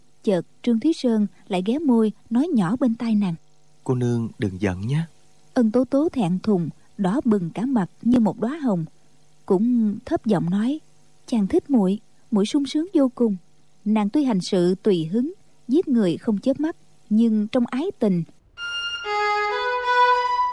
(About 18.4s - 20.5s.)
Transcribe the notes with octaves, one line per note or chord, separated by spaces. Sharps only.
F6
G#4
B4
B4
B5